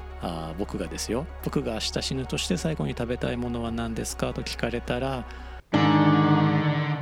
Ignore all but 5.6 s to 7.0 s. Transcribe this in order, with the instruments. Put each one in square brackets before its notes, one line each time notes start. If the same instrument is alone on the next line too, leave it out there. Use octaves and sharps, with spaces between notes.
[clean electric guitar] G#2 [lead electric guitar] D3 [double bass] D#3 [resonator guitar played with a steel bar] D4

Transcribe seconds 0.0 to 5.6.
あ僕がですよ。僕が明日死ぬとして最後に食べたいものは何ですかと聞かれたら